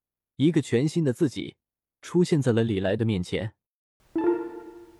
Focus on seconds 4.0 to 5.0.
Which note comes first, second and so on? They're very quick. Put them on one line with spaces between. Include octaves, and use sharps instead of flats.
E4 A5 A4 F4 A#4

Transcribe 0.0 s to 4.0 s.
一个全新的自己出现在了李来的面前。